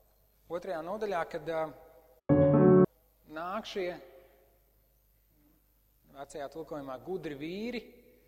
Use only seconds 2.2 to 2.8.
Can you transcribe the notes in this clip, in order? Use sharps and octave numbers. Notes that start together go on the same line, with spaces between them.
D3 C#5
F#3 A3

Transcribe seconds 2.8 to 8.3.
nāk šie vecajā tulkojumā gudri vīri,